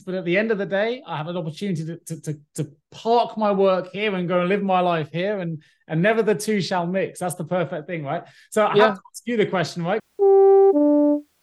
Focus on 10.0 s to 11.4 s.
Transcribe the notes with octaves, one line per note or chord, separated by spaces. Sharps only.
G4
D4